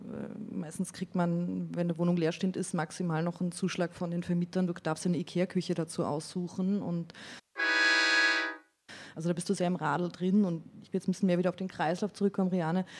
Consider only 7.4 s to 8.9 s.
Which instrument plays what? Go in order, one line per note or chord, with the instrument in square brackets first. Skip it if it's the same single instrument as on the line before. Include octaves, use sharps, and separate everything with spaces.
[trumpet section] D#4 E4 G4 B4 C#5 G#5